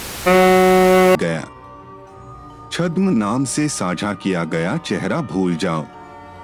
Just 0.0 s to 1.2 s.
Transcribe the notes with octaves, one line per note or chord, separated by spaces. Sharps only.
F#3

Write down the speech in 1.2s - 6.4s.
गया। छद्म नाम से साझा किया गया चेहरा भूल जाओ।